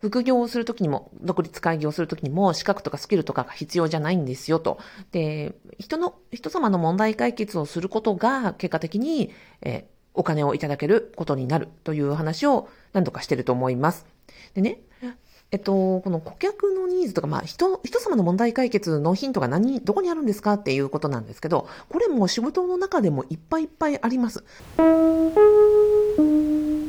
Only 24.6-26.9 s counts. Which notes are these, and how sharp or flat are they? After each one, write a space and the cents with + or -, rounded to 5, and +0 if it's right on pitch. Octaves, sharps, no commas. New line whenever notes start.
E4 -35
G#4 +20
D#4 -45